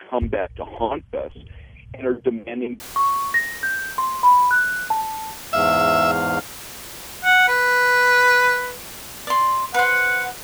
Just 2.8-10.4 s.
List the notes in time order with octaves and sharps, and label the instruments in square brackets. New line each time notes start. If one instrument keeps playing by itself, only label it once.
[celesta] C#6
A#6
G6
C6
B5
F#6
A5
[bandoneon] E2 G#2 F5 [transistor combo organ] E5
[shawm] F#5
B4
[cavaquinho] D5 C6
[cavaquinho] B4 C5 [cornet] F#5